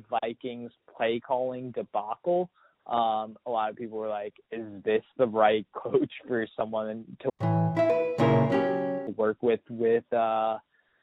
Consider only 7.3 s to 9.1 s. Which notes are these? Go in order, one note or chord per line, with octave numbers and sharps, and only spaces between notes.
A2 E3
E4 E5
B4
B1 A#2 C#3 E4 G4 A#4
F#3 C#4 G4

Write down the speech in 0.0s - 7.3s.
Vikings play calling debacle. Um, a lot of people were like, "Is this the right coach for someone to